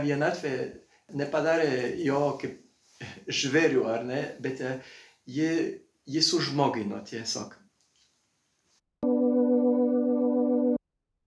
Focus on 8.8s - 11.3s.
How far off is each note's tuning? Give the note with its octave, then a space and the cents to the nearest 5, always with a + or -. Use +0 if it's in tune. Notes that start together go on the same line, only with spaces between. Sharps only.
B3 +0 D4 +0